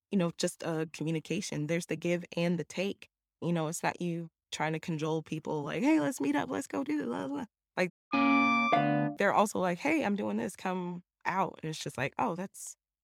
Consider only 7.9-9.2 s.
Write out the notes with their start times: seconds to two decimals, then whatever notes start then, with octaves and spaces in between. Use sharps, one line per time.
8.13 A#3 C#4 G#5 D6
8.73 D2 B3 D4 F5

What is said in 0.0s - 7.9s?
you know, just uh, communication. There's the give and the take. You know, it's not you trying to cajole people like, hey, let's meet up, let's go do blah, blah. Like,